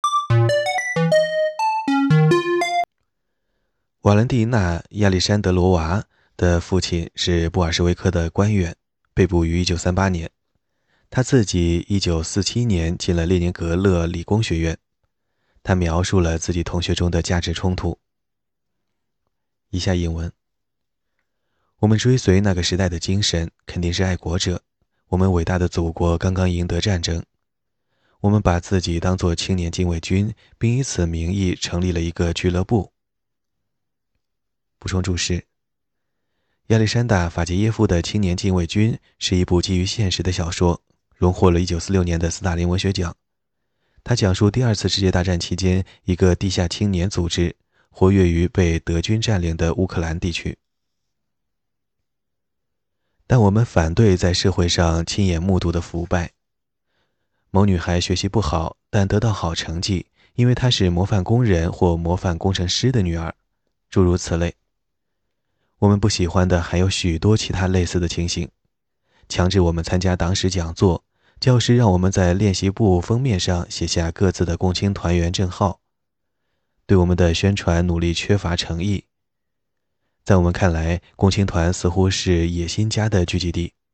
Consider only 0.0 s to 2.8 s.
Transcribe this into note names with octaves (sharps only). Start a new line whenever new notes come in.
D6
A#2
D5
F#5
B6
E3
D#5
A5
C#4
D#3
F4
F5